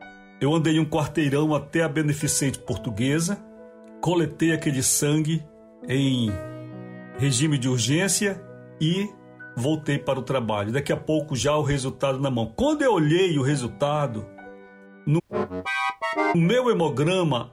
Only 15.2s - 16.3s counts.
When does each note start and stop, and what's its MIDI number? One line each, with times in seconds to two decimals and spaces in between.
15.32 15.43 43
15.32 15.43 47
15.32 15.43 50
15.32 15.43 56
15.48 15.59 42
15.66 15.89 79
15.66 15.89 83
15.66 15.89 85
15.66 15.89 87
16.02 16.12 76
16.02 16.12 82
16.02 16.12 85
16.17 16.31 56
16.17 16.31 63
16.17 16.31 67
16.17 16.31 77